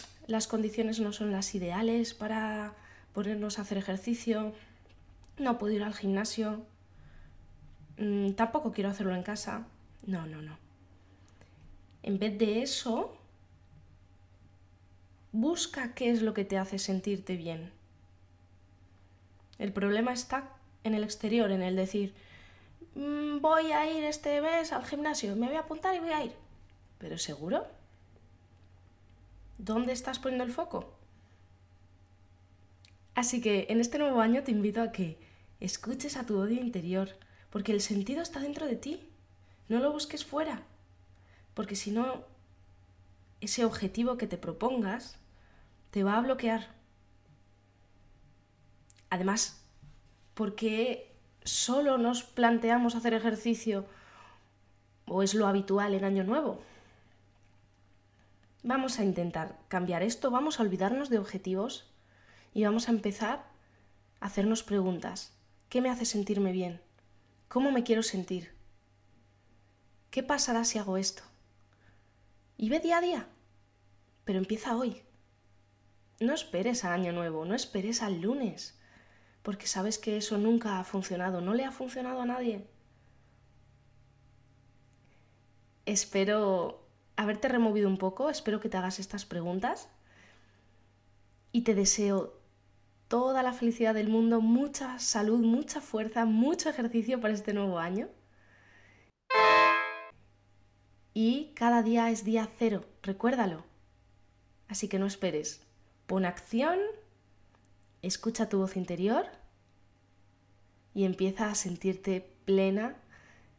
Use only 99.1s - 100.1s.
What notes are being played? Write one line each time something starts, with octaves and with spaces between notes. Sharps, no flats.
E4 A4 C5 D#5 E5